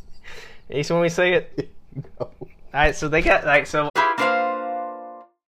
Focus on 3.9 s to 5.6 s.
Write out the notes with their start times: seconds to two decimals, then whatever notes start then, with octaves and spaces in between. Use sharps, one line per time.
3.95 E4 F4 G4 G#4 B4
4.18 A#3 D4 F4 B4 C5 F5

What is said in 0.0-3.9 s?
See when we say it? No. All right, so they got like so.